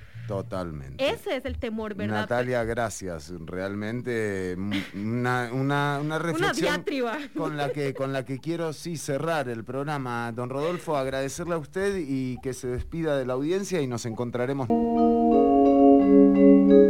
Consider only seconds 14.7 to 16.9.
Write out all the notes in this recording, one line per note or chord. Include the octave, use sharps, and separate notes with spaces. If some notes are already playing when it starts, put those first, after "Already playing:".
Already playing: A#3 D#4 A#4 F5
A#3 D#4 A#4 F5
C#4 G#4 C#5 F5
C#4 G#4 C#5 F5
G3 C#4 G#4 C#5
G3 C#4 G#4 C#5
D#4 G#4 C#5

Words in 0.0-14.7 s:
Totalmente. Ese es el temor, ¿verdad? Natalia, gracias. Realmente una, una, una reflexión con la que con la que quiero sí cerrar el programa. Don Rodolfo, agradecerle a usted y que se despida de la audiencia y nos encontraremos